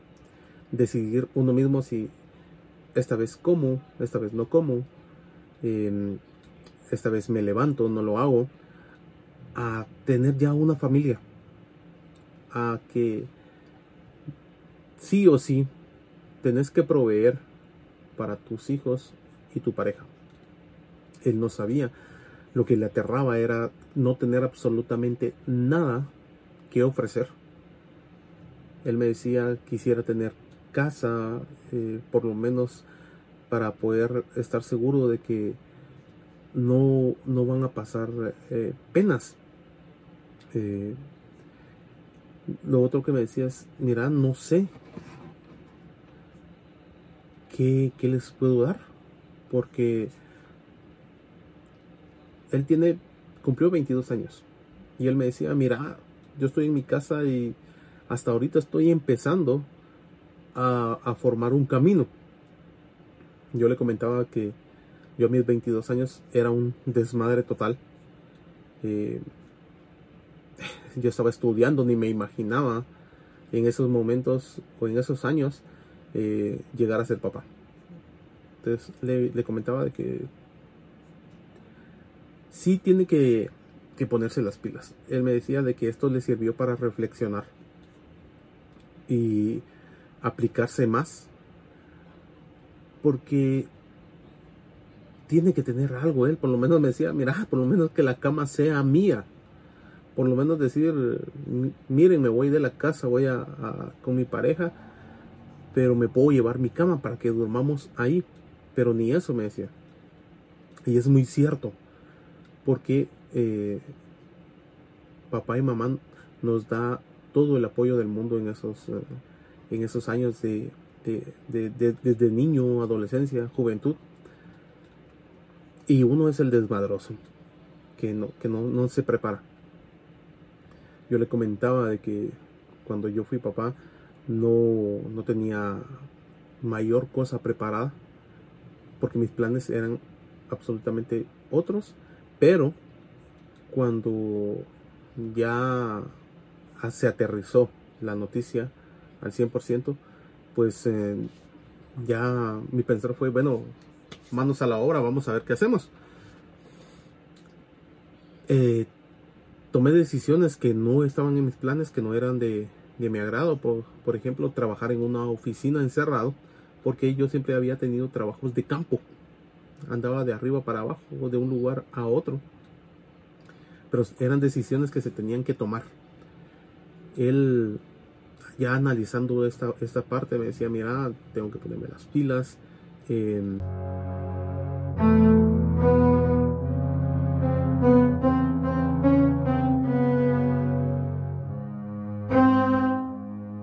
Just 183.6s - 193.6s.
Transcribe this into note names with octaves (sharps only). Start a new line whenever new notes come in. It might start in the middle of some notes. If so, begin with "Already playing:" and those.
Already playing: F#2 C#3
E2 B2 A3
B3
F2 C#3
C4
B3
E2 C#3 C4
C4
C#4
C4
F#2 C#3 B3
G#2
C4
G#2